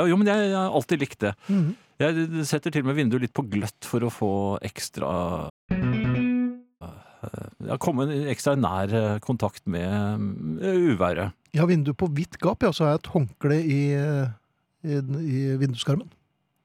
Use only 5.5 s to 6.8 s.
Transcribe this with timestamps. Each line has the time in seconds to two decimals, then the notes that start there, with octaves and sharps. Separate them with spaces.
5.71 F#3
5.82 B2
5.93 A3
6.03 B2
6.14 B3